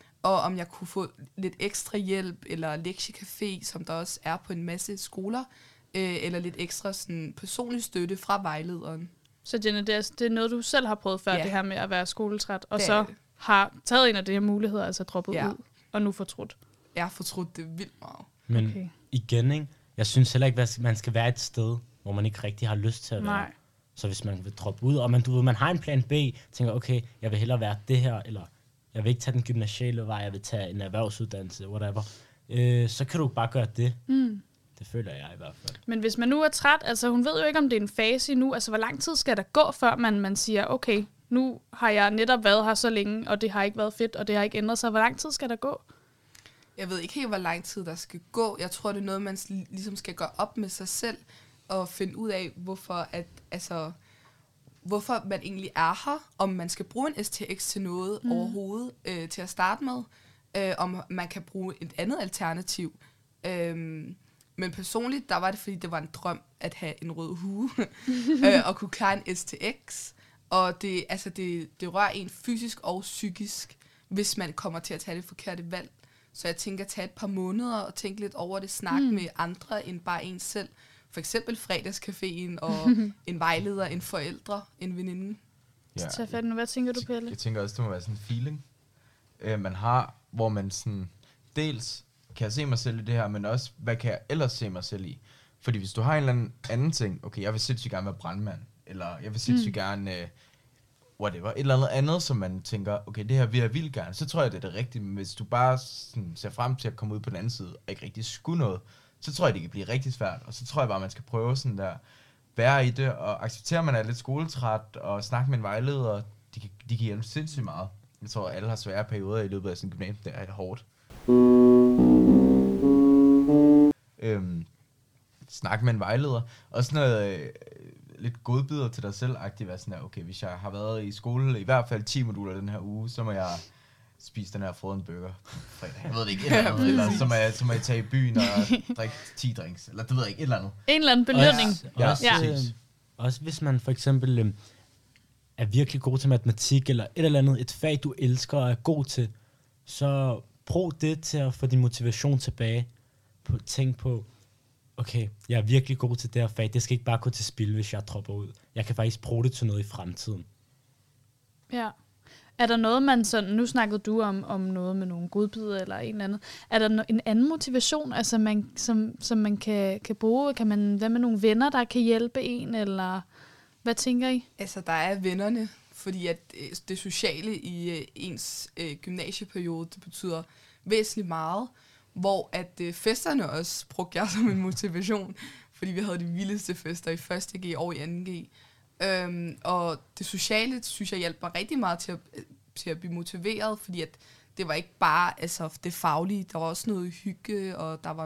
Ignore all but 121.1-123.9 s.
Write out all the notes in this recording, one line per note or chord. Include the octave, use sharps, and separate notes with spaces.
B2
B1
C2
C#3
D3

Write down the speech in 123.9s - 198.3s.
Øhm, snakke med en vejleder, og sådan noget øh, lidt godbidder til dig selv, agtigt være sådan her, okay, hvis jeg har været i skole i hvert fald 10 moduler den her uge, så må jeg spise den her frozen burger på fredag. Jeg ved det ikke, et eller andet, eller så må, jeg, så må jeg tage i byen og drikke 10 drinks, eller det ved jeg ikke, et eller andet. En eller anden belønning. Også, Ja, også, ja. øh, også hvis man for eksempel øh, er virkelig god til matematik, eller et eller andet, et fag, du elsker og er god til, så brug det til at få din motivation tilbage. På, tænk på, okay, jeg er virkelig god til det her fag, det skal ikke bare gå til spil, hvis jeg dropper ud. Jeg kan faktisk bruge det til noget i fremtiden. Ja. Er der noget, man sådan, nu snakkede du om, om noget med nogle godbidder eller en eller anden, er der en anden motivation, altså man, som, som man kan, kan bruge? Kan man, hvad med nogle venner, der kan hjælpe en, eller hvad tænker I? Altså, der er vennerne, fordi at øh, det sociale i øh, ens øh, gymnasieperiode, det betyder væsentligt meget, hvor at øh, festerne også brugte jeg som en motivation, fordi vi havde de vildeste fester i 1. G og i 2. G. Øhm, og det sociale, synes jeg, hjalp mig rigtig meget til at, øh, til at blive motiveret, fordi at det var ikke bare altså, det faglige, der var også noget hygge, og der var